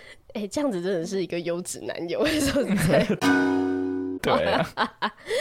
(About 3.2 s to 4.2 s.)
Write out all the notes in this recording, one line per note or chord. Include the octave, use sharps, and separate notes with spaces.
F#2 B3 D#4 F#5 G#5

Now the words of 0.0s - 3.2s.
哎、欸，这样子真的是一个优质男友，说实在话。